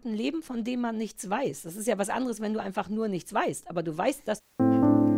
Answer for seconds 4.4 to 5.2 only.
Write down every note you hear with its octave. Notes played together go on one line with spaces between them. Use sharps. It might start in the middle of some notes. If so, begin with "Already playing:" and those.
A2 C4
A2 D4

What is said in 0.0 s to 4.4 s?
ein Leben, von dem man nichts weiß? Das ist ja was anderes, wenn du einfach nur nichts weißt, aber du weißt, dass